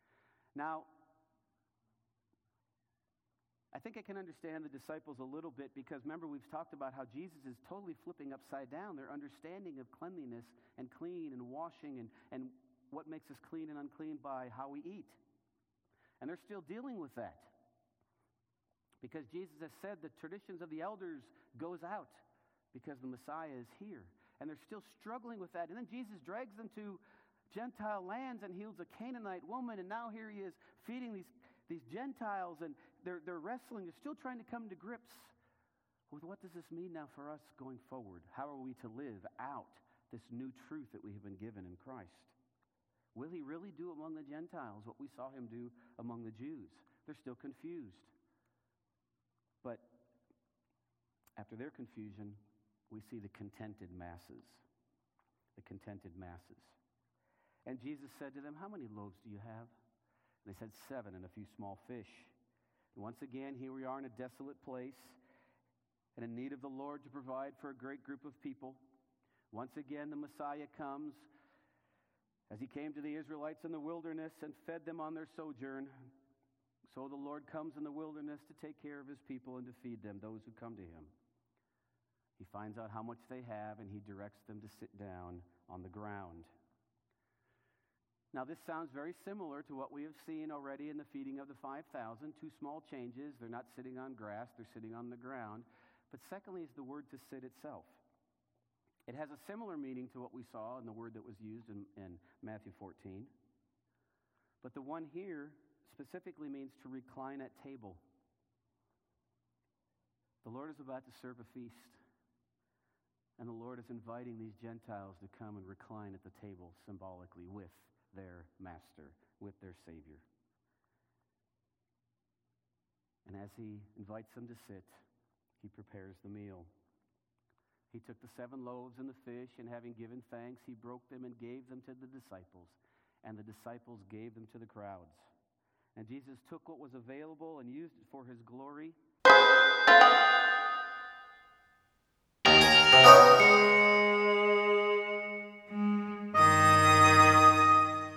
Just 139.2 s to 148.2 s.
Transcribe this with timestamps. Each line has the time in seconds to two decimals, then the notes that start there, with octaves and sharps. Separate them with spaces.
139.25 G#4 B4 C5 F#6 G6 C7
139.87 A3 B3 F4 A6
140.01 F#5 G5 D#6
142.46 D#2 A#4
142.61 G#5
142.93 C3
143.04 B3 C#4 D#4
143.40 G#3 C#7
145.68 G#3
146.34 G2 D#3 D#5 D#6